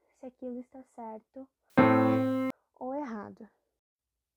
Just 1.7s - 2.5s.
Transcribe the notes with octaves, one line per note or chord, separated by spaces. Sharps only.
A2 A3 C4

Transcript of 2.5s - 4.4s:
ou errado.